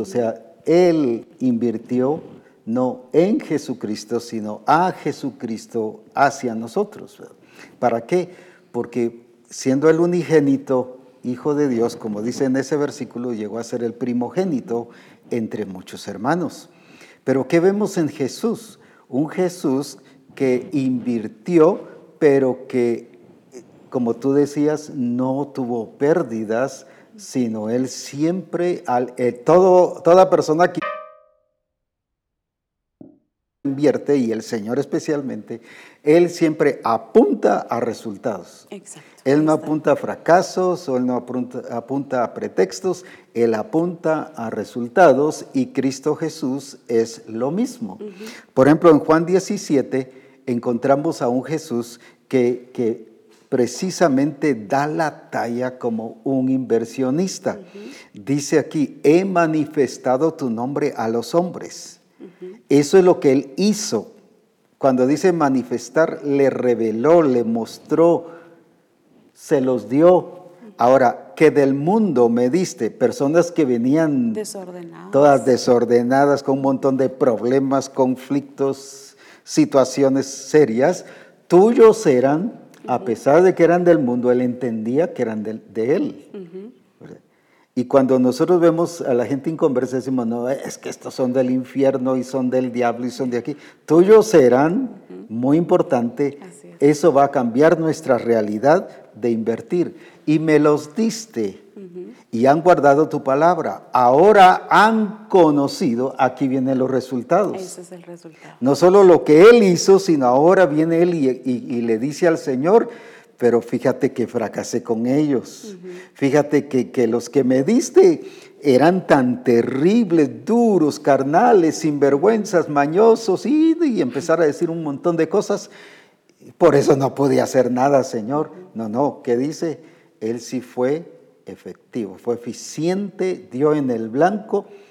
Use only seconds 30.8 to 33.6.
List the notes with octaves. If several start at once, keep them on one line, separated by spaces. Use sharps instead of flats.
C5 D5 D#5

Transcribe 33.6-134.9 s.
invierte, y el Señor especialmente, él siempre apunta a resultados. Exacto. Él no apunta a fracasos o él no apunta, apunta, a pretextos, él apunta a resultados y Cristo Jesús es lo mismo. Por ejemplo, en Juan 17 encontramos a un Jesús que, que precisamente da la talla como un inversionista. Dice aquí, he manifestado tu nombre a los hombres. Eso es lo que él hizo. Cuando dice manifestar, le reveló, le mostró, se los dio. Ahora, que del mundo me diste, personas que venían desordenadas. todas desordenadas, con un montón de problemas, conflictos, situaciones serias, tuyos eran a pesar de que eran del mundo, él entendía que eran de, él. Y cuando nosotros vemos a la gente inconversa, decimos, no, es que estos son del infierno y son del diablo y son de aquí. Tuyos serán, muy importante, eso va a cambiar nuestra realidad de invertir. Y me los diste y han guardado tu palabra. Ahora han conocido, aquí vienen los resultados. Ese es el resultado. No solo lo que él hizo, sino ahora viene él y, le dice al Señor, pero fíjate que fracasé con ellos. Fíjate que, que los que me diste eran tan terribles, duros, carnales, sinvergüenzas, mañosos y, y, empezar a decir un montón de cosas. Por eso no podía hacer nada, Señor. No, no, ¿qué dice? Él sí fue efectivo, fue eficiente, dio en el blanco